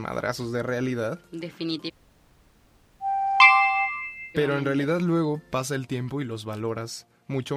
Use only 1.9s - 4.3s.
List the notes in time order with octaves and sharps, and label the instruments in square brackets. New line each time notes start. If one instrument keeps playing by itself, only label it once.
[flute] G5
[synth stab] C6 D6 [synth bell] C7 E7